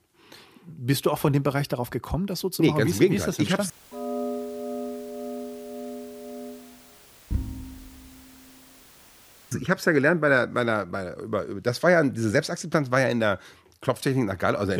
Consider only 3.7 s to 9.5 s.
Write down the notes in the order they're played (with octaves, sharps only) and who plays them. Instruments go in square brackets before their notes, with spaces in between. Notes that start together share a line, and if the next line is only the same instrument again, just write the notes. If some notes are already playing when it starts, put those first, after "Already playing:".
[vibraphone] B3 G#4 D5 F5 D#6
[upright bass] C4 D#4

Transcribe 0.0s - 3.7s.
Ja. Bist du auch von dem Bereich darauf gekommen, das so zu machen? Nee, ganz wie, im Gegenteil. ich